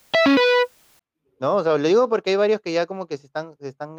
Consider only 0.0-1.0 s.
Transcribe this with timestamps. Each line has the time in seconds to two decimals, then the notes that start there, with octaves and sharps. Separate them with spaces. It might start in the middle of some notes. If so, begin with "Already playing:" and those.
0.15 E5
0.26 C#4
0.37 B4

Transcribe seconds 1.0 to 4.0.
¿no? O sea, lo digo porque hay varios que ya como que se están, se están